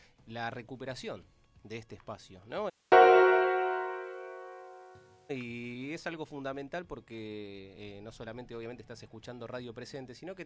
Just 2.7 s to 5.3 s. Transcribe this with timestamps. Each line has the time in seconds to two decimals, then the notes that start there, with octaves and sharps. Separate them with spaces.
2.92 F#4 A#4 C5 E5 F#5 C#6